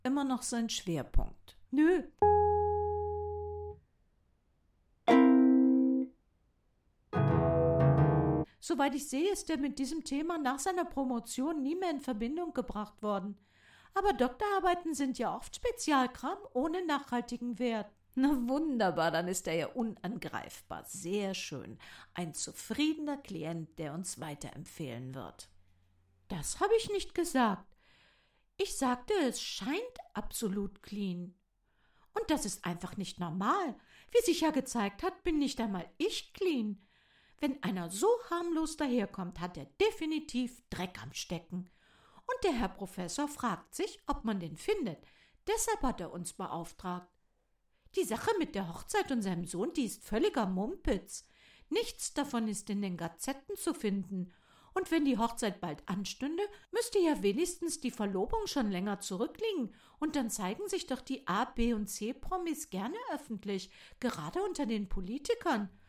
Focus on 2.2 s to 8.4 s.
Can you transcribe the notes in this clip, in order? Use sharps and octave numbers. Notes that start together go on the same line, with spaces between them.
E2 G#4 G#5
C4 E4 A#4 F5
A2 C#3 F#3 B3 G#4
G1 E2
C#3 G3 A#3 C#4
D#2 D3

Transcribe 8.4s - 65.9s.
soweit ich sehe, ist er mit diesem Thema nach seiner Promotion nie mehr in Verbindung gebracht worden. Aber Doktorarbeiten sind ja oft Spezialkram ohne nachhaltigen Wert. Na wunderbar, dann ist er ja unangreifbar. Sehr schön. Ein zufriedener Klient, der uns weiterempfehlen wird. Das habe ich nicht gesagt. Ich sagte, es scheint absolut clean. Und das ist einfach nicht normal. Wie sich ja gezeigt hat, bin nicht einmal ich clean. Wenn einer so harmlos daherkommt, hat er definitiv Dreck am Stecken. Und der Herr Professor fragt sich, ob man den findet. Deshalb hat er uns beauftragt. Die Sache mit der Hochzeit und seinem Sohn, die ist völliger Mumpitz. Nichts davon ist in den Gazetten zu finden. Und wenn die Hochzeit bald anstünde, müsste ja wenigstens die Verlobung schon länger zurückliegen. Und dann zeigen sich doch die A, B und C Promis gerne öffentlich, gerade unter den Politikern.